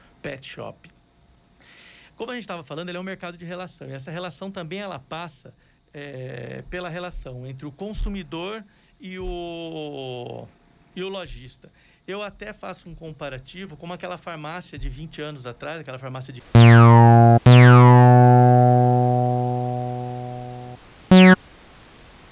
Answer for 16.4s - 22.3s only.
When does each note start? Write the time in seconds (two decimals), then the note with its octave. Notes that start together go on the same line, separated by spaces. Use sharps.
16.55 A#2
17.46 B2
21.11 F#3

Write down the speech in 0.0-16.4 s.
pet shop. Como a gente estava falando, ele é um mercado de relação. E essa relação também ela passa é, pela relação entre o consumidor e o, e o lojista. Eu até faço um comparativo como aquela farmácia de 20 anos atrás, aquela farmácia de